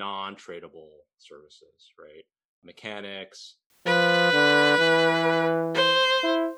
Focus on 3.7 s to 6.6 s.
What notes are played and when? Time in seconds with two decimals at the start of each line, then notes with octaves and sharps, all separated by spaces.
3.86 F3 B4
4.33 D3
4.78 E3
5.75 C5
6.23 E4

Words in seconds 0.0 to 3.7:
non tradable services, right? Mechanics,